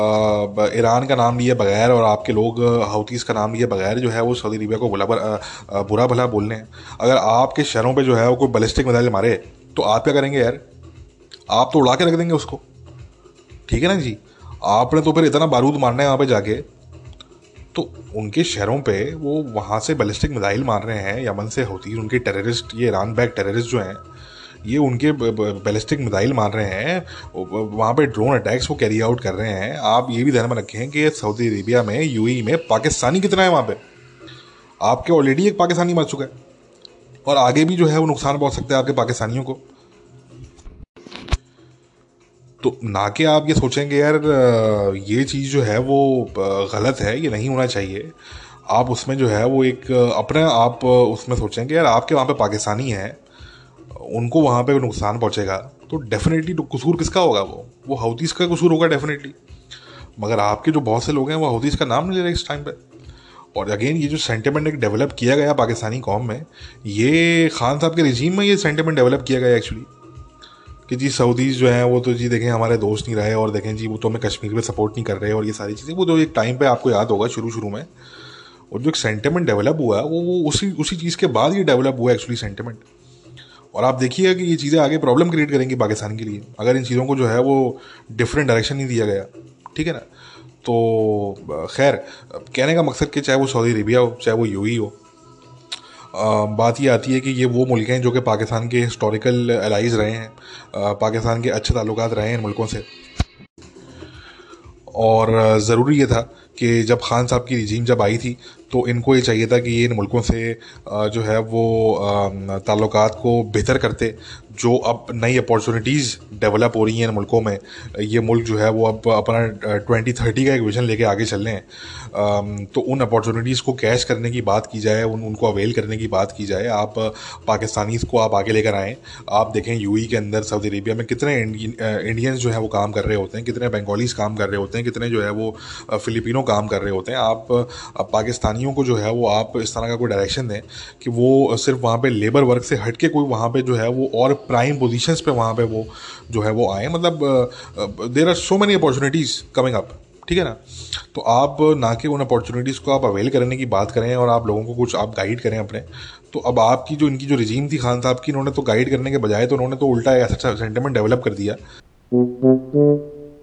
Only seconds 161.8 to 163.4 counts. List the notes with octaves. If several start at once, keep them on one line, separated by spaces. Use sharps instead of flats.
B2
C3
D3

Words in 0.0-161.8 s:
ईरान का नाम लिए बगैर और आपके लोग हाउतीज़ का नाम लिए बगैर जो है वो सऊदी अरबिया को बुला बुरा भला बोल रहे हैं अगर आपके शहरों पे जो है वो कोई बलिस्टिक मिसाइल मारे तो आप क्या करेंगे यार? आप तो उड़ा के रख देंगे उसको। ठीक है ना जी? आपने तो फिर इतना बारूद मारना है वहाँ पे जाके। तो उनके शहरों पे वो वहाँ से बैलिस्टिक मिसाइल मार रहे हैं, यमन से होती उनके टेररिस्ट, ये ईरान बैग टेररिस्ट जो हैं ये उनके बैलिस्टिक मिसाइल मार रहे हैं। वहाँ पे ड्रोन अटैक्स वो कैरी आउट कर रहे हैं। आप ये भी ध्यान में रखें कि सऊदी अरेबिया में यूएई में पाकिस्तानी कितना है वहाँ पे? आपके ऑलरेडी एक पाकिस्तानी मर चुका है। और आगे भी जो है वो नुकसान पहुँच सकता है आपके पाकिस्तानियों को। तो ना कि आप ये सोचेंगे, यार ये चीज़ जो है वो गलत है, ये नहीं होना चाहिए। आप उसमें जो है वो एक, अपने आप उसमें सोचेंगे, यार, आपके वहाँ पे पाकिस्तानी है। उनको वहाँ पे नुकसान पहुँचेगा तो डेफिनेटली तो कसूर किसका होगा वो? वो हाउतीज़ का कसूर होगा डेफिनेटली मगर आपके जो बहुत से लोग हैं, वो हाउतीज़ का नाम नहीं ले रहे इस टाइम पर और अगेन ये जो सेंटिमेंट एक डेवलप किया गया पाकिस्तानी कौम में, ये खान साहब के रिजीम में ये सेंटिमेंट डेवलप किया गया एक्चुअली कि जी सऊदीज़ जो हैं, वो तो जी देखें, हमारे दोस्त नहीं रहे, और देखें जी, वो तो हमें कश्मीर में सपोर्ट नहीं कर रहे, और ये सारी चीज़ें, वो तो एक टाइम पे आपको याद होगा शुरू शुरू में, और जो एक सेंटिमेंट डेवलप हुआ, वो वो उसी उसी चीज़ के बाद ये डेवलप हुआ एक्चुअली सेंटिमेंट और आप देखिएगा कि ये चीज़ें आगे प्रॉब्लम क्रिएट करेंगी पाकिस्तान के लिए। अगर इन चीज़ों को जो है वो डिफरेंट डायरेक्शन नहीं दिया गया, ठीक है ना? तो खैर कहने का मकसद कि चाहे वो सऊदी अरेबिया हो, चाहे वो यू हो बात ये आती है कि ये वो मुल्क हैं जो कि पाकिस्तान के हिस्टोरिकल एलाइज रहे हैं पाकिस्तान के अच्छे ताल्लुक रहे हैं इन मुल्कों से। और ज़रूरी ये था कि जब खान साहब की रिजीम जब आई थी तो इनको ये चाहिए था कि ये इन मुल्कों से जो है वो ताल्लुक को बेहतर करते, जो अब नई अपॉर्चुनिटीज़ डेवलप हो रही हैं इन मुल्कों में। ये मुल्क जो है वो अब अपना ट्वेंटी थर्टी का एक विजन लेके आगे चल रहे हैं। तो उन अपॉर्चुनिटीज़ को कैश करने की बात की जाए, उन, उनको अवेल करने की बात की जाए, आप पाकिस्तानीज़ को आप आगे लेकर आएँ। आप देखें यू के अंदर सऊदी अरेबिया में कितने इंडियंस जो है वो काम कर रहे होते हैं, कितने बंगालीज काम कर रहे होते हैं, कितने जो है वो फ़िलिपिनो काम कर रहे होते हैं। आप पाकिस्तानियों को जो है वो आप इस तरह का कोई डायरेक्शन दें कि वो सिर्फ़ वहाँ पे लेबर वर्क से हट के कोई वहाँ पे जो है वो और प्राइम पोजीशंस पे वहाँ पे वो जो है वो आए। मतलब there are so many opportunities coming up ठीक है ना? तो आप ना कि उन अपॉर्चुनिटीज़ को आप अवेल करने की बात करें और आप लोगों को कुछ आप गाइड करें अपने। तो अब आपकी जो, इनकी जो रिजीम थी, खान साहब की, इन्होंने तो गाइड करने के बजाय तो उन्होंने तो उल्टा ऐसा सेंटिमेंट डेवलप कर दिया